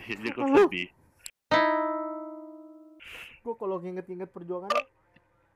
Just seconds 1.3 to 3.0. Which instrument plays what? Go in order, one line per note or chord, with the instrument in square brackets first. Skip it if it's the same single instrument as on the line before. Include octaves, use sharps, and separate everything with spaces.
[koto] D#4 E4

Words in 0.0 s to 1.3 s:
cukup sedih.